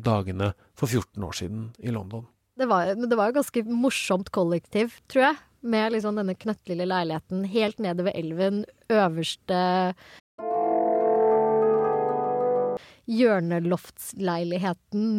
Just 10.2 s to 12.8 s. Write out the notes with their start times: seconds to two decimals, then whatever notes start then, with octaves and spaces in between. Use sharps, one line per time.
10.38 A3 F4
10.51 E3 F#4
10.63 F4
10.69 C3
10.85 A3
10.95 F4
11.00 D3 F#4
11.15 A3
11.31 D3 G4
11.47 D3
11.62 B3 G#4
11.74 B2 G4
11.84 G#4
11.93 B2
12.09 B3
12.24 G3
12.40 B3
12.56 G3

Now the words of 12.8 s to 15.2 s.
hjørneloftsleiligheten